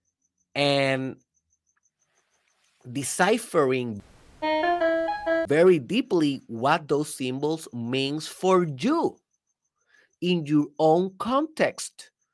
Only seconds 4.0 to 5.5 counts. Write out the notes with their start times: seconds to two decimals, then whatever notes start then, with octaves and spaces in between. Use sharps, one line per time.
4.42 D#4
4.63 F4
4.80 E4
5.08 G#5
5.26 E4